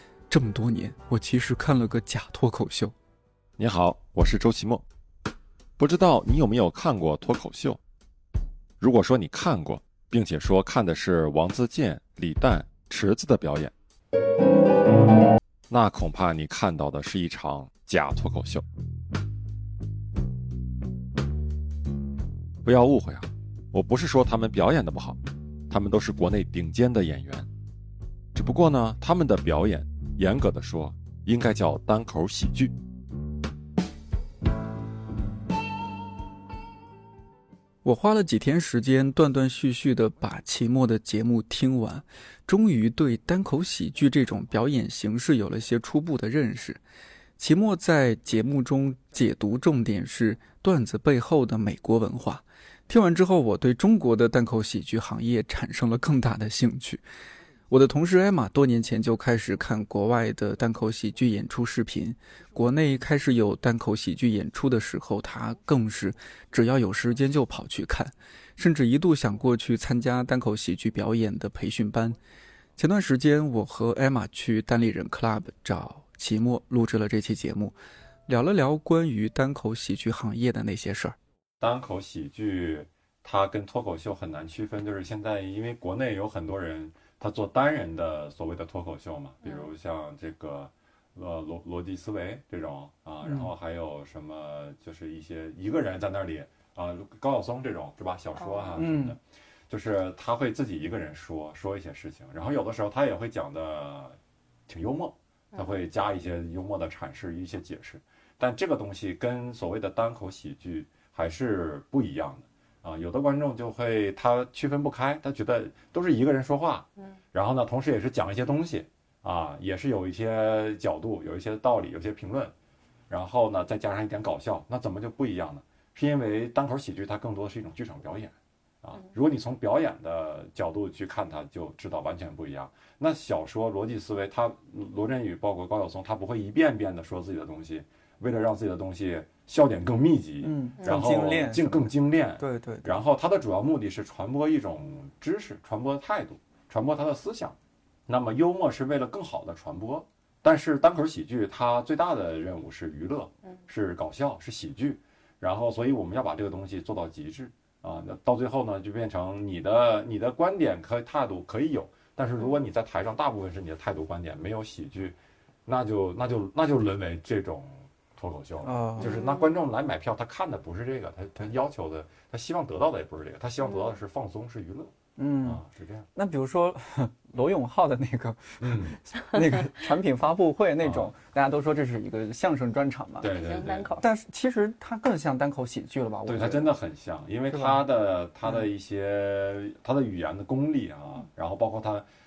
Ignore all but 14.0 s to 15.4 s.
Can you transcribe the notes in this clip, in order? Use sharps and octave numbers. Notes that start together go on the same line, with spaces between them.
A#4 C#5
E3 G3 C#4 D#4 C5 C#5
G4 B4 D5 G#5
A2 C#3 C#4 E4
A3 D#4 B4 D5 E5 G5
A#2 F#3 A#3 D5 F5